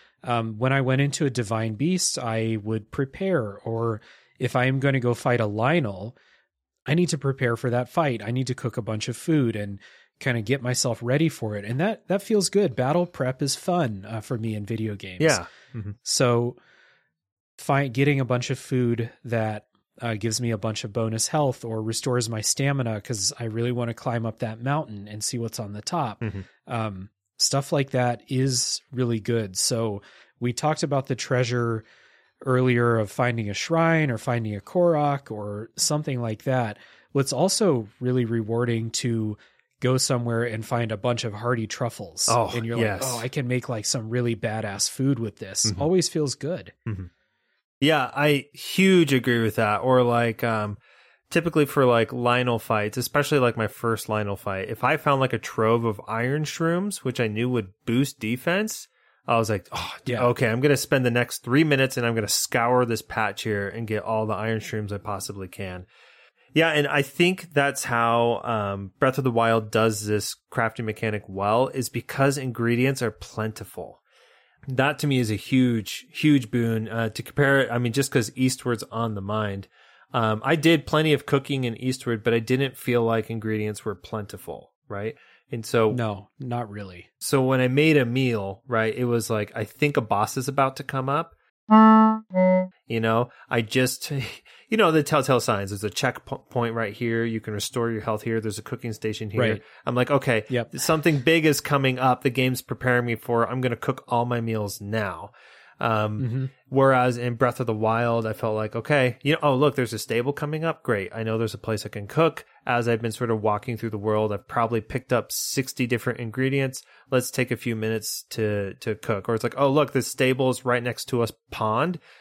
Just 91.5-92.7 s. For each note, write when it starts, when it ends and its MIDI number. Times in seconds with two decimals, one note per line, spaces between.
91.71 92.14 57
92.33 92.60 54